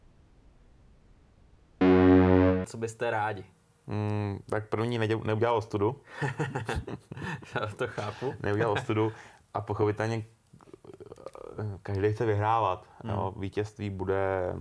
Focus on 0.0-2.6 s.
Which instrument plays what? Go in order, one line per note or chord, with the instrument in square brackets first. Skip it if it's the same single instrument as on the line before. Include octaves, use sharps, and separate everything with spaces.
[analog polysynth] F#2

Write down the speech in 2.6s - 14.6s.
co byste rádi? Mm, tak první neděl, neudělal ostudu, Já to chápu. neudělal ostudu a pochopitelně každý chce vyhrávat. Hmm. Jo. Vítězství bude,